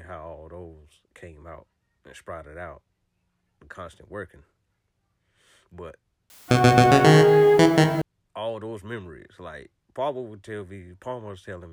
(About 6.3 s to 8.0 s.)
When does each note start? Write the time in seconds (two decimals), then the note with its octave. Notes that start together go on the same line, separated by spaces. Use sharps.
6.51 B2 F#4
6.65 B2
6.78 B2
6.91 C#3
7.05 D#3 G#4
7.59 E3 E4
7.78 D#3